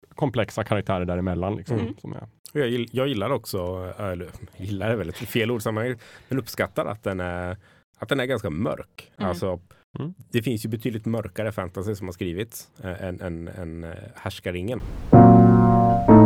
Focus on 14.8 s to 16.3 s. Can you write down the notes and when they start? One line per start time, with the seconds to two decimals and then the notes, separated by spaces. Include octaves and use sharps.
15.12 A#2 F#3 C4
16.08 A2 A3 D#4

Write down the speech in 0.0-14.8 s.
Komplexa karaktärer däremellan liksom, Mm. som är Jag, jag gillar också, eller gillar är väl ett fel ord men uppskattar att den är, att den är ganska mörk. Mm. Alltså, Mm. Det finns ju betydligt mörkare fantasy som har skrivits eh, än, än, än eh, Härskaringen.